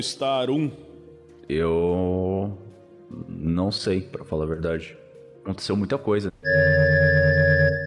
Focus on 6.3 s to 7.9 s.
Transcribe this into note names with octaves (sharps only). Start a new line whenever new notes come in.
F2 D3 D#3 C#5 G#6 A6